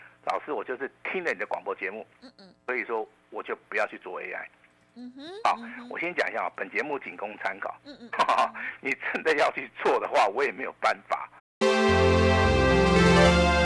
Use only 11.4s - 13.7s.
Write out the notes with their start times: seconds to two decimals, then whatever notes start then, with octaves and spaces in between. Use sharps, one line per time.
11.61 A3 G4 C5
11.89 F2
12.16 F2
12.43 C2
12.71 F3
12.86 G4
12.96 F3 A4
13.06 C5
13.16 D5
13.25 D2 C5 F5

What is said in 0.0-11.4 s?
：“老师，我就是听了你的广播节目，嗯嗯，所以说我就不要去做 AI。” 嗯哼。好，我先讲一下啊，本节目仅供参考。嗯嗯。你真的要去做的话，我也没有办法。